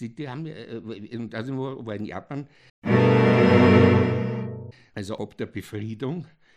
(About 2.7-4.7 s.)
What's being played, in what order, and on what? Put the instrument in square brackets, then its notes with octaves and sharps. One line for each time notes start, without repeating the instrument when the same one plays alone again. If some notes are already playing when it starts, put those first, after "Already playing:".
[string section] G2 B2 A3 A#4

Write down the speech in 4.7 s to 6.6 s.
also ab der Befriedung,